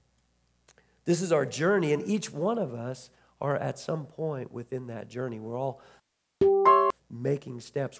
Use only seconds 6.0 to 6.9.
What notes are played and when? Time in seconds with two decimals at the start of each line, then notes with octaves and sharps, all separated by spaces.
6.41 G4
6.65 C#5 E5 C6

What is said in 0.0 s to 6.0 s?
This is our journey, and each one of us are at some point within that journey. We're all